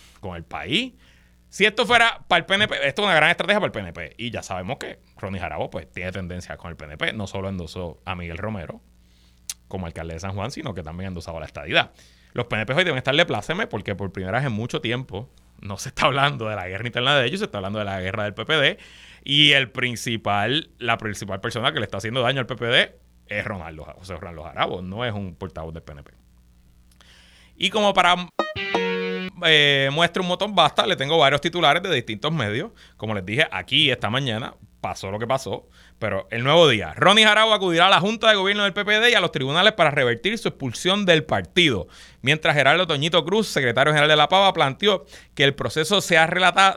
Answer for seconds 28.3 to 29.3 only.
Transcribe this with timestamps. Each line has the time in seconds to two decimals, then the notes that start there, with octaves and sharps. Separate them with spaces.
28.39 D#5
28.57 G3
28.74 F#3 A#4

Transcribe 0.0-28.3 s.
con el país. Si esto fuera para el PNP, esto es una gran estrategia para el PNP. Y ya sabemos que Ronnie Jarabo pues, tiene tendencia con el PNP. No solo endosó a Miguel Romero como alcalde de San Juan, sino que también endosaba la estadidad. Los PNP hoy deben estarle pláceme porque por primera vez en mucho tiempo no se está hablando de la guerra interna de ellos, se está hablando de la guerra del PPD. Y el principal, la principal persona que le está haciendo daño al PPD es Ronaldo, José Ronaldo Jarabo, no es un portavoz del PNP. Y como para